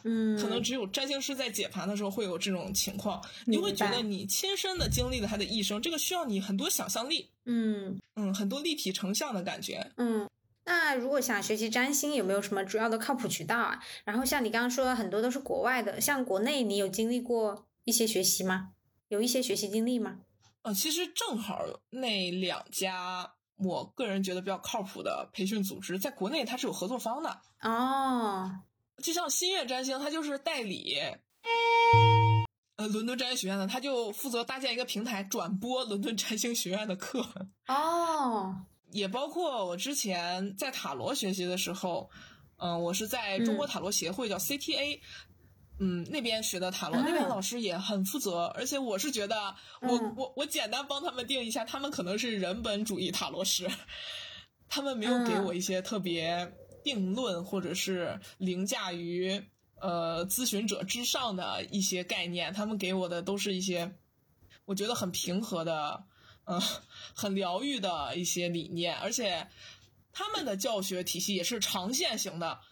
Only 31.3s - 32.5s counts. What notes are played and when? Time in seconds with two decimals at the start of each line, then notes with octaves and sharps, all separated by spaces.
31.45 A#4 A#5
31.93 A2